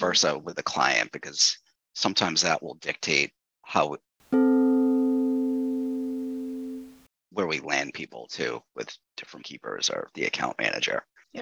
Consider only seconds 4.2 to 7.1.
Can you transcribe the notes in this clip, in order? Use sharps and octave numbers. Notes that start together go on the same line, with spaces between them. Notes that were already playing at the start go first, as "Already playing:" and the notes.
C4 A4